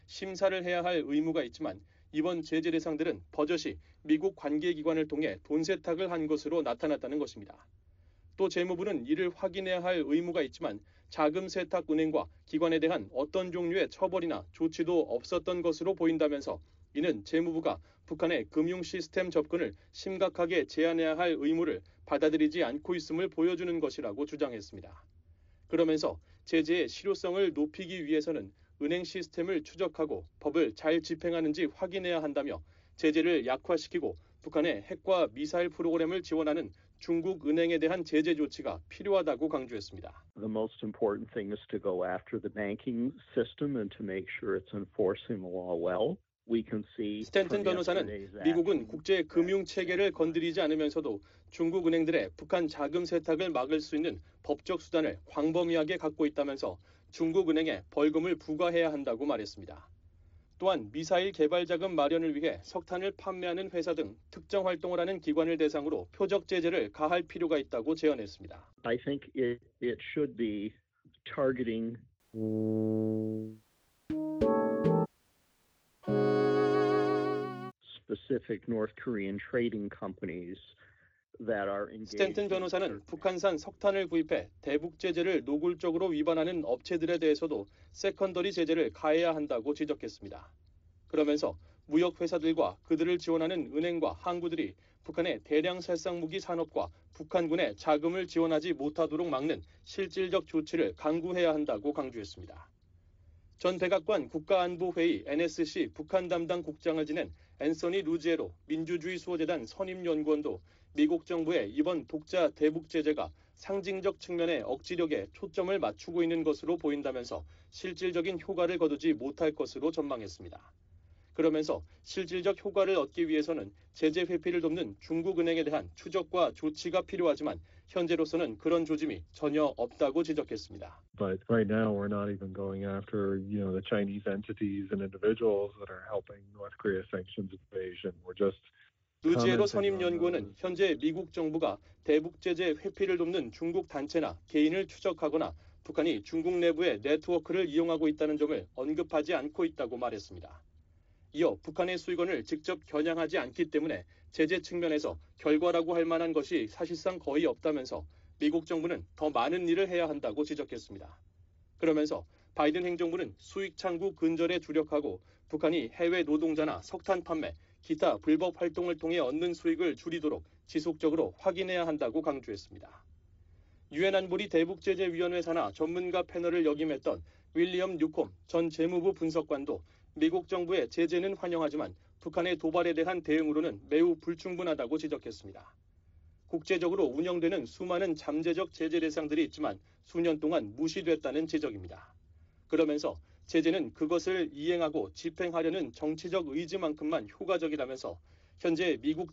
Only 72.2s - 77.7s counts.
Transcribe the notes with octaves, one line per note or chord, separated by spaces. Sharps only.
A2
D#4
A3 A#3 C#4 G4 A4 C#5
E3 G#3 G4 A4 A#4
G#2 C3 G#3 F#4 G#4 C#5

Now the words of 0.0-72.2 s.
심사를 해야 할 의무가 있지만 이번 제재 대상들은 버젓이 미국 관계기관을 통해 돈 세탁을 한 것으로 나타났다는 것입니다. 또 재무부는 이를 확인해야 할 의무가 있지만 자금 세탁 은행과 기관에 대한 어떤 종류의 처벌이나 조치도 없었던 것으로 보인다면서 이는 재무부가 북한의 금융 시스템 접근을 심각하게 제한해야 할 의무를 받아들이지 않고 있음을 보여주는 것이라고 주장했습니다. 그러면서 제재의 실효성을 높이기 위해서는 은행 시스템을 추적하고 법을 잘 집행하는지 확인해야 한다며 제재를 약화시키고 북한의 핵과 미사일 프로그램을 지원하는 중국 은행에 대한 제재 조치가 필요하다고 강조했습니다. The most important thing is to go after the banking system and to make sure it's enforcing the law well. 스탠튼 변호사는 미국은 국제 금융 체계를 건드리지 않으면서도 중국 은행들의 북한 자금 세탁을 막을 수 있는 법적 수단을 광범위하게 갖고 있다면서 중국 은행에 벌금을 부과해야 한다고 말했습니다. 또한 미사일 개발 자금 마련을 위해 석탄을 판매하는 회사 등 특정 활동을 하는 기관을 대상으로 표적 제재를 가할 필요가 있다고 제언했습니다. I think it, it should be targeting